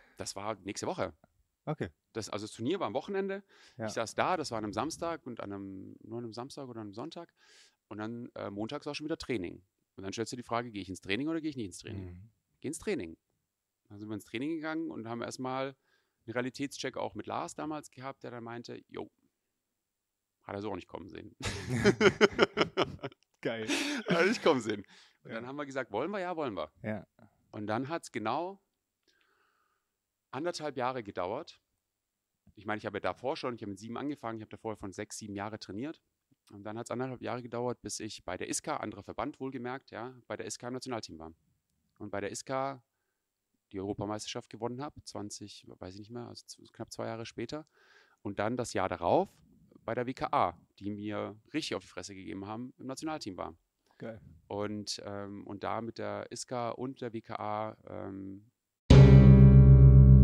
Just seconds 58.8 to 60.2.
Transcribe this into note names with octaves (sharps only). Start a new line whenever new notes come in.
C2 C#3 F3 G3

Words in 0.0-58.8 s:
Das war nächste Woche. Okay. Das, also das Turnier war am Wochenende. Ja. Ich saß da, das war an einem Samstag und an einem, nur an einem Samstag oder einem Sonntag. Und dann äh, montags war schon wieder Training. Und dann stellst du die Frage, gehe ich ins Training oder gehe ich nicht ins Training? Mhm. Geh ins Training. Dann sind wir ins Training gegangen und haben erstmal einen Realitätscheck auch mit Lars damals gehabt, der dann meinte, jo, hat er so auch nicht kommen sehen. Geil. Hat er nicht kommen sehen. Und Ja. dann haben wir gesagt, wollen wir? Ja, wollen wir. Ja. Und dann hat es genau anderthalb Jahre gedauert. Ich meine, ich habe ja davor schon, ich habe mit sieben angefangen, ich habe davor von sechs, sieben Jahre trainiert. Und dann hat es anderthalb Jahre gedauert, bis ich bei der ISKA, anderer Verband wohlgemerkt, ja, bei der ISKA im Nationalteam war. Und bei der ISKA die Europameisterschaft gewonnen habe, 20, weiß ich nicht mehr, also knapp zwei Jahre später. Und dann das Jahr darauf bei der WKA, die mir richtig auf die Fresse gegeben haben, im Nationalteam war. Geil. Und, ähm, und da mit der ISKA und der WKA, ähm,